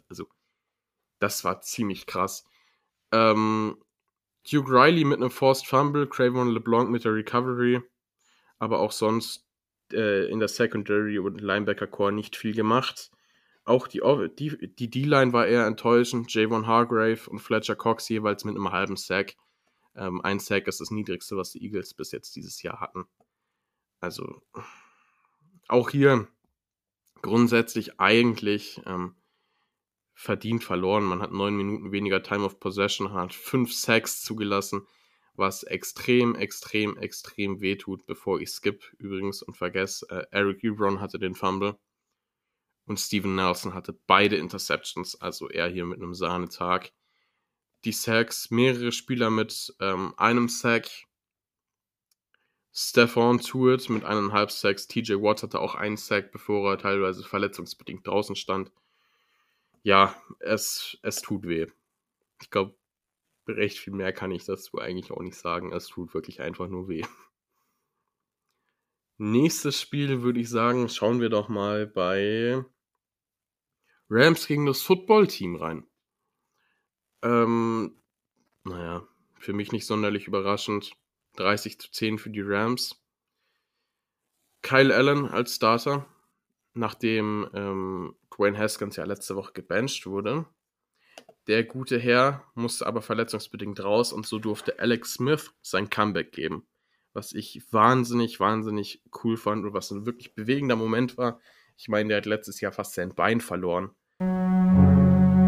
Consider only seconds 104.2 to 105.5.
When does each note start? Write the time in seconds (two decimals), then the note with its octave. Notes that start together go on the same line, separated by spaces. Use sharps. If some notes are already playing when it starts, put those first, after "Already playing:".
Already playing: F#3
104.71 F2 C#3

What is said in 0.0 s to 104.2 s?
Also, das war ziemlich krass. Ähm, Duke Riley mit einem Forced Fumble, Cravon LeBlanc mit der Recovery aber auch sonst äh, in der Secondary und Linebacker Core nicht viel gemacht. Auch die D-Line war eher enttäuschend. Javon Hargrave und Fletcher Cox jeweils mit einem halben Sack. Ähm, ein Sack ist das niedrigste, was die Eagles bis jetzt dieses Jahr hatten. Also auch hier grundsätzlich eigentlich ähm, verdient verloren. Man hat neun Minuten weniger Time of Possession, hat fünf Sacks zugelassen was extrem, extrem, extrem wehtut, bevor ich skip übrigens und vergesse. Äh, Eric Ebron hatte den Fumble und Steven Nelson hatte beide Interceptions, also er hier mit einem Sahnetag. Die Sacks, mehrere Spieler mit ähm, einem Sack. Stefan Tuitt mit eineinhalb Sacks. TJ Watt hatte auch einen Sack, bevor er teilweise verletzungsbedingt draußen stand. Ja, es, es tut weh. Ich glaube, recht viel mehr kann ich dazu eigentlich auch nicht sagen. Es tut wirklich einfach nur weh. Nächstes Spiel würde ich sagen, schauen wir doch mal bei Rams gegen das Football-Team rein. Ähm, naja, für mich nicht sonderlich überraschend. 30 zu 10 für die Rams. Kyle Allen als Starter, nachdem ähm, Dwayne Haskins ja letzte Woche gebencht wurde. Der gute Herr musste aber verletzungsbedingt raus und so durfte Alex Smith sein Comeback geben. Was ich wahnsinnig, wahnsinnig cool fand und was ein wirklich bewegender Moment war. Ich meine, der hat letztes Jahr fast sein Bein verloren